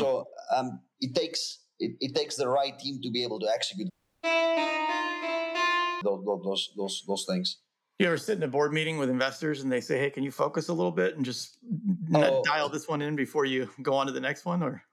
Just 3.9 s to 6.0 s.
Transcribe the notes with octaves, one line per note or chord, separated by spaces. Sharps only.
E4
D#4
F4
E4
F4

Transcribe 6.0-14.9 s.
those those those, those things. You ever sit in a board meeting with investors and they say hey can you focus a little bit and just oh, dial this one in before you go on to the next one or?